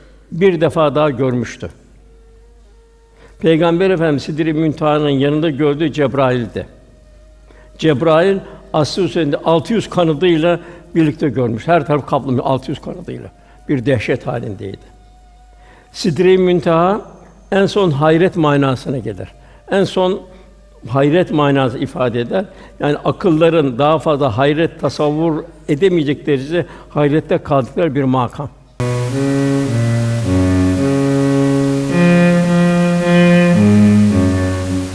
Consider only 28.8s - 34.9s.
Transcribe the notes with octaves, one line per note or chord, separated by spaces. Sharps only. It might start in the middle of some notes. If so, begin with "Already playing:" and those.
Already playing: B2
C#3
A#2
F#2
C#3
F3
F3
F3
G#2
F#2